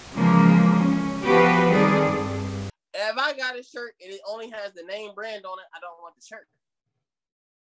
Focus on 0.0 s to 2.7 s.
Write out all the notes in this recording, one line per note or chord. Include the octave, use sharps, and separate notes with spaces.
C#3 E3 F3 G#3 A#3
C#4
F3 B3 F#4 G4 B4
D#3 G3 C4 G#4 A4 D5
G2